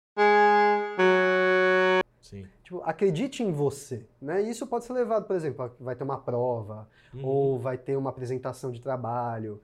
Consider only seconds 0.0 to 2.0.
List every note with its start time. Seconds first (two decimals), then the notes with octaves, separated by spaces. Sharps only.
0.18 G#3
0.99 F#3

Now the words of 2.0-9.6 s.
Sim. Tipo, acredite em você, né? isso pode ser levado, por exemplo, vai ter uma prova uhum. ou vai ter uma apresentação de trabalho.